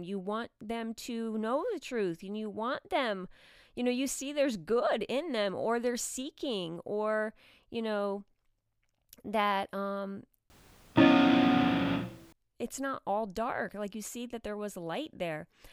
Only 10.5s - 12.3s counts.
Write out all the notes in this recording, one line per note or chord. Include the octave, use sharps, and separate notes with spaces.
B1 F3 B3 C#4 D#4 E4 D#5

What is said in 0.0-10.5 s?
You want them to know the truth and you want them you know you see there's good in them or they're seeking or you know that um